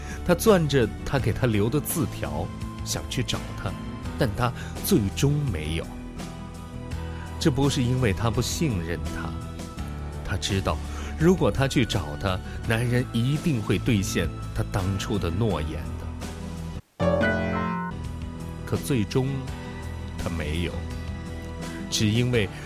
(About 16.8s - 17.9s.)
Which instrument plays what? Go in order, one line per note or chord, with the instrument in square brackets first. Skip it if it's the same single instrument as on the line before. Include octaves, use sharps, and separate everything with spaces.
[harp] F1 [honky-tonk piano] C#5 D5
[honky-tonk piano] A2 F#6 B6
[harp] A#5 C6 E6